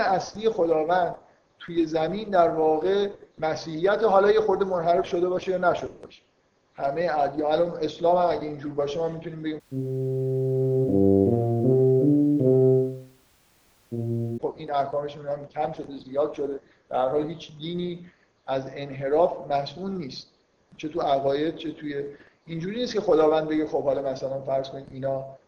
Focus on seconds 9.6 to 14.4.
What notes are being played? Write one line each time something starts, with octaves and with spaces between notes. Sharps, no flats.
C3
G2
A#2
C3
D3
C3
A#2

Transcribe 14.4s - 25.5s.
خب این احکامش هم کم شده زیاد شده. در حال هیچ دینی از انحراف مسئول نیست. چه تو عقاید چه توی اینجوری نیست که خداوند بگه خب حالا مثلا فرض کنید اینا